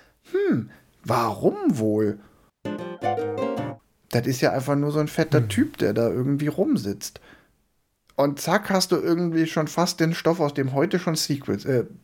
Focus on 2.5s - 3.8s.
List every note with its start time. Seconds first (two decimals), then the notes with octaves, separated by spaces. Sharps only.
2.65 F3 G#3 D4
2.78 F3 G3
3.01 G#2 F4 B4 D5 F5 F#5
3.17 G#2 D#4 A#4
3.38 A#3 C#4 D#4 G4 C5
3.56 F2 A#2 C#3 G3 D4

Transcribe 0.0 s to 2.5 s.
hm, warum wohl?